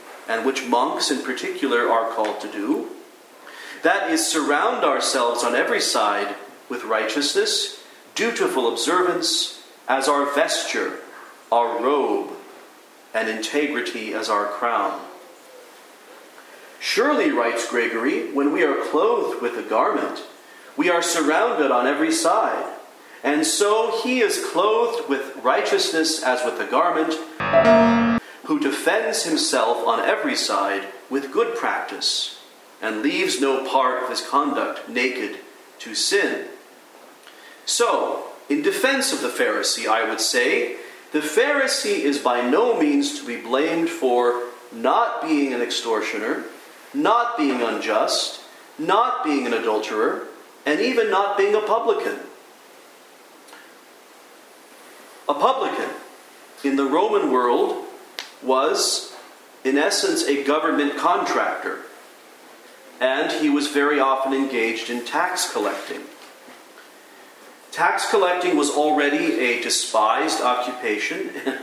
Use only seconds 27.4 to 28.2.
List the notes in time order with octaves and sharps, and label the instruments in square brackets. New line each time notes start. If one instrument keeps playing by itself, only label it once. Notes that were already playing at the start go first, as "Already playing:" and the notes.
Already playing: [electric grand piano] G1
[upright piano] E5
[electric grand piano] A#3